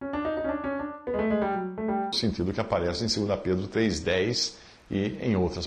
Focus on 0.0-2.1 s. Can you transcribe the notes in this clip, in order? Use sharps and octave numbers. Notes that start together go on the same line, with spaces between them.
C#4
D4
D#4
D#4
C#4
D4
C#4
D4
B3
G#3
A3
G#3
G3
F#3
A3
G3